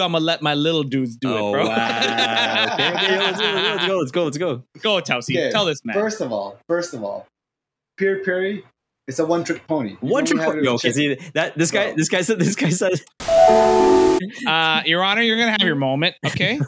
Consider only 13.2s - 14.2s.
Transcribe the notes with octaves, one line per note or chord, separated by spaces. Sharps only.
E5
F#5
A3 F#4 A4 A5
C#4 E4 A4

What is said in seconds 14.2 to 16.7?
Uh, Your Honor, you're gonna have your moment, okay?